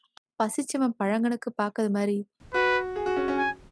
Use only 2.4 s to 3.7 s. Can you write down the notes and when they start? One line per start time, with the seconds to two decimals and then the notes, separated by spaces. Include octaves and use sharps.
2.54 F#4 B4
2.96 G#4
3.06 F#4
3.16 C#4
3.28 C#4
3.38 G#5